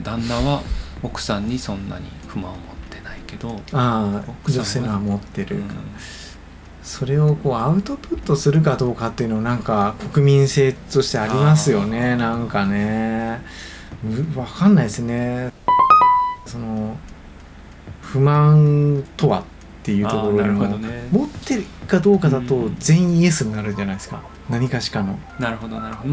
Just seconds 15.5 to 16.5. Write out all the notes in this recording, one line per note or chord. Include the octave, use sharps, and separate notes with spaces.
B5
C6
D#6
B5